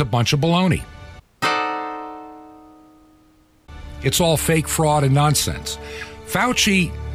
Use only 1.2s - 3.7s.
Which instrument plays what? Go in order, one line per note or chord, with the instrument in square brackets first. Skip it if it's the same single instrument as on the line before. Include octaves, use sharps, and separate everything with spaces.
[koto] D#4 A4 C5 D5 F#5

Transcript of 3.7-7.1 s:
It's all fake fraud and nonsense. Fauci